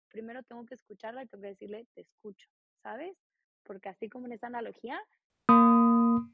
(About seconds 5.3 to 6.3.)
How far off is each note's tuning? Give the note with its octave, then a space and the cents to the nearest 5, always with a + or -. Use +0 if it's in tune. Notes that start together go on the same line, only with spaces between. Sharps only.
A#3 +0 B5 +35 D#6 +0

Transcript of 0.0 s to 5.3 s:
Primero tengo que escucharla y tengo que decirle, te escucho, ¿sabes? Porque así como en esa analogía,